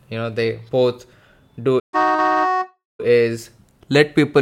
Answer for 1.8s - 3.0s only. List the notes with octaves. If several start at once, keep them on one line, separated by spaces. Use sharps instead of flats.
D#4 F#4
F#4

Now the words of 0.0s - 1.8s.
you know they both do